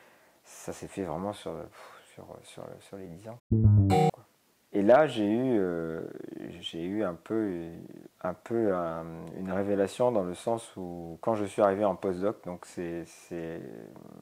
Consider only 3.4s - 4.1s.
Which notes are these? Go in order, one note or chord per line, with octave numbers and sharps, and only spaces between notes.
A2
G#2
G2
D#3 F#3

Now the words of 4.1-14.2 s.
Quoi. Et là, j'ai eu, euh, j'ai eu un peu, un peu une révélation dans le sens où, quand je suis arrivé en postdoc, donc c'est,